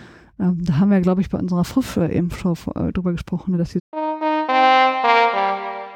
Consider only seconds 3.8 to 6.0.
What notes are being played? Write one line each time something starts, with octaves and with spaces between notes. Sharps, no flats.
D#4
D#4
C4
A#3
G3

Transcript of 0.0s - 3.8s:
Ähm, da haben wir, glaube ich, bei unserer Früff äh, äh, drüber gesprochen, dass sie